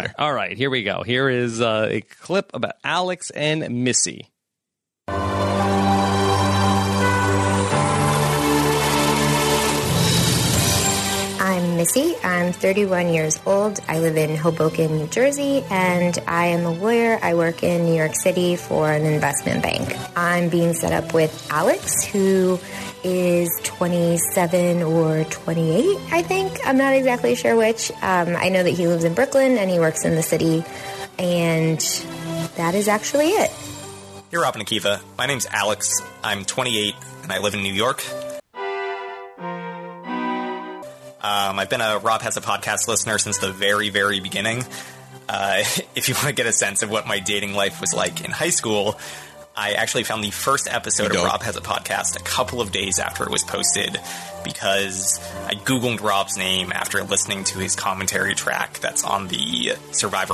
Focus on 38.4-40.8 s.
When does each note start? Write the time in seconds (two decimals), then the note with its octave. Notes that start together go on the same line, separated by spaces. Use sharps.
38.56 G4 B4 F5 A5 B5
39.38 F3 A#4
40.04 F#3 B3 D#4 G5 B5